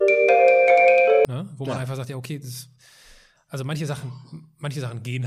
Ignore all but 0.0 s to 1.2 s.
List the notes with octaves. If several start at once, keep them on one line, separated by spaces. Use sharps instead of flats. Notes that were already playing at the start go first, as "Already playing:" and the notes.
Already playing: G4 A#4 D5
D7
C5 F5 D#7
D7
C5 F5 C#7
D7
D#7
D7
A4 C#5